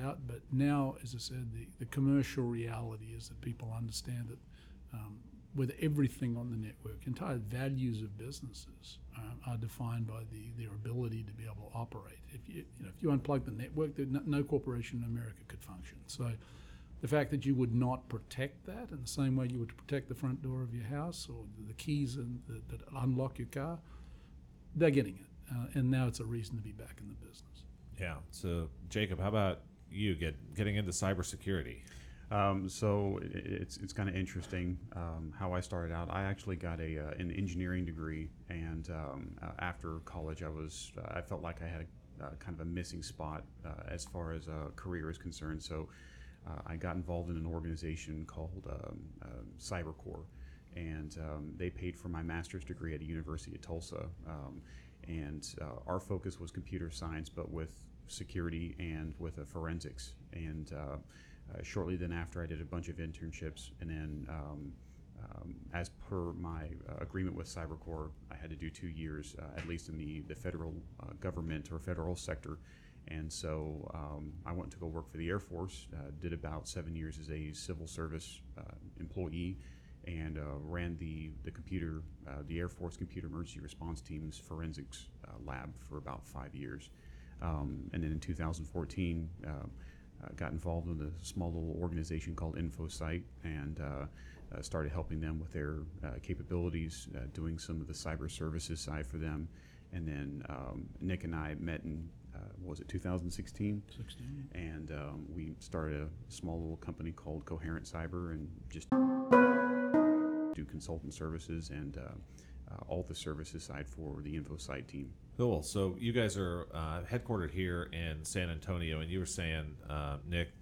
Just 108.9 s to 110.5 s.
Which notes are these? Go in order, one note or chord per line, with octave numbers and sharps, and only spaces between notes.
C4
B3 B4 C#5
D#4